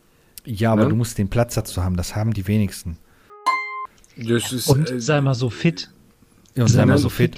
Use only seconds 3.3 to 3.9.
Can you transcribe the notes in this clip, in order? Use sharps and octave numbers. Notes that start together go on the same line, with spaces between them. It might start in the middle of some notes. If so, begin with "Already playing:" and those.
Already playing: G#4
C6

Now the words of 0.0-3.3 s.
Ja, aber Ne? du musst den Platz dazu haben, das haben die wenigsten.